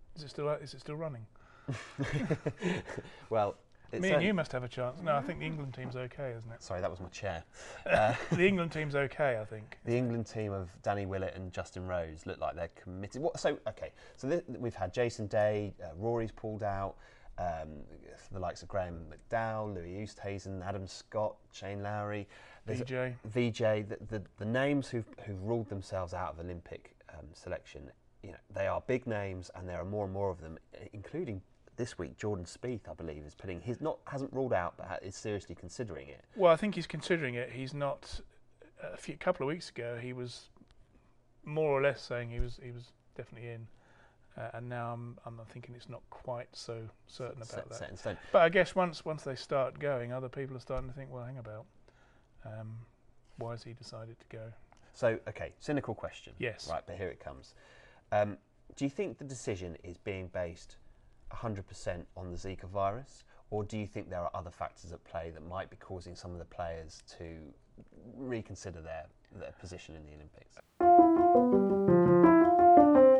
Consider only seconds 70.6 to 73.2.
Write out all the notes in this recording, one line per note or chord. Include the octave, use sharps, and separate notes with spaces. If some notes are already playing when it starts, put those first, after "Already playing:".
F4
E4
F4
B3
G3
G3
F3
F3
E4
F4
F4
D4
C4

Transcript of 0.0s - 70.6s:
is it still is it still running? well, it's Me and you must have a chance. No, I think the England team's okay, isn't it? Sorry, that was my chair. Uh, the England team's okay, I think. the England team of Danny Willett and Justin Rose look like they're committed. What, so, okay, so th- we've had Jason Day, uh, Rory's pulled out, um, the likes of Graham McDowell, Louis Oosthuizen, Adam Scott, Shane Lowry. VJ. VJ, the, the, the names who've, who've ruled themselves out of Olympic um, selection, you know, they are big names, and there are more and more of them, including this week Jordan Spieth, I believe, is putting his not hasn't ruled out, but is seriously considering it. Well, I think he's considering it. He's not. A few couple of weeks ago, he was more or less saying he was he was definitely in, uh, and now I'm I'm thinking it's not quite so certain about set, that. set in stone. But I guess once once they start going, other people are starting to think, well, hang about, um, why has he decided to go? So, okay, cynical question. Yes. Right, but here it comes. Um, do you think the decision is being based 100% on the Zika virus, or do you think there are other factors at play that might be causing some of the players to reconsider their, their position in the Olympics?